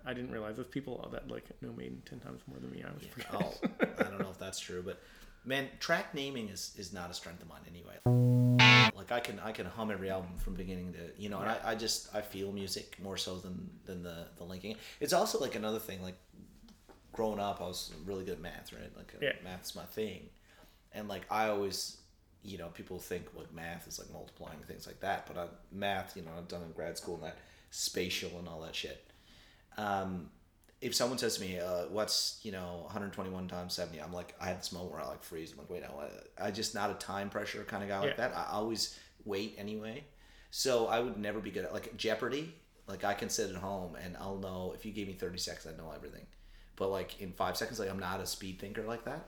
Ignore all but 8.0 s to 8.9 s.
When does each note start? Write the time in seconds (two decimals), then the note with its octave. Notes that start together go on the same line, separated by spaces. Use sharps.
8.06 B2
8.60 A2